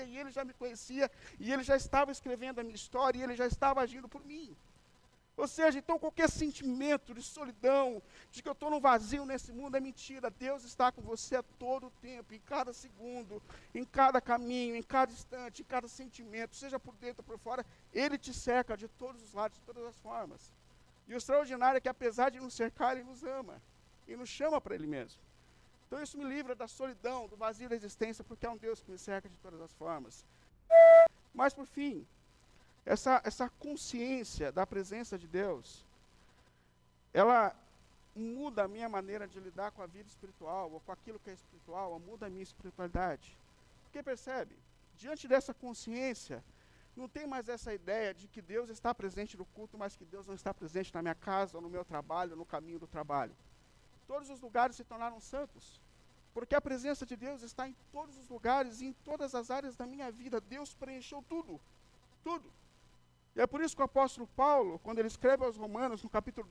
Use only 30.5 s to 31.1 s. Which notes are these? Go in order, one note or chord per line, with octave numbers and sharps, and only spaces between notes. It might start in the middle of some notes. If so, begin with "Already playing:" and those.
E5